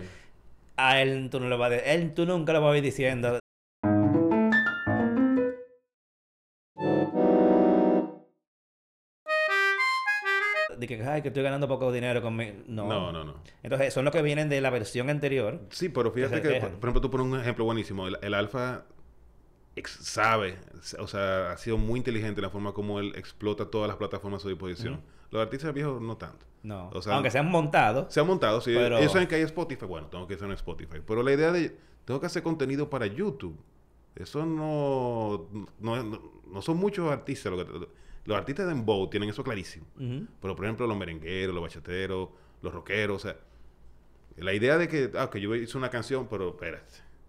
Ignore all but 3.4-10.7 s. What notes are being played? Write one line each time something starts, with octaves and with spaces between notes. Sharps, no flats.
G#2
D3
E3
A3
A6
F6
A1
A#3
C4
B4
G#2 D3 E3 F#3 A5
E3 F#3 G3 B3 D#4
D#5
G4
C6
G#5
G4
G#4
D#5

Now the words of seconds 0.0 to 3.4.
Sí. A él tú no le vas a él tú nunca le vas a ir diciendo